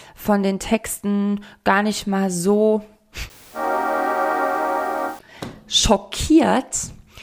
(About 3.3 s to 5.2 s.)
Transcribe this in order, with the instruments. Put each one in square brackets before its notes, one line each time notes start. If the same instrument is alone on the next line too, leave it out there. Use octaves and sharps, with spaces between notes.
[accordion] A#3 C#4 D#4 F#4 G4 A#4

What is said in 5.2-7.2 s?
schockiert.